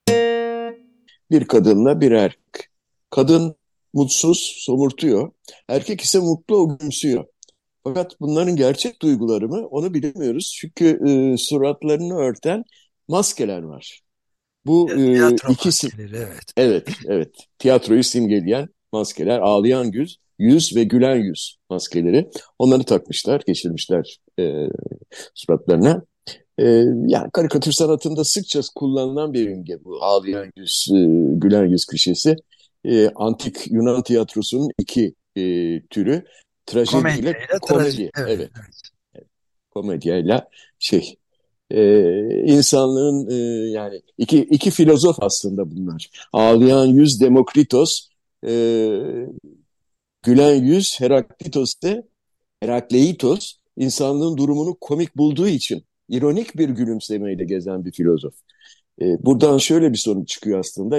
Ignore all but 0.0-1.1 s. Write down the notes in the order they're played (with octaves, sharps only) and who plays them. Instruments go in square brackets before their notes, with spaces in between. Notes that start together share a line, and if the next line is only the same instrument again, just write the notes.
[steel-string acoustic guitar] A#3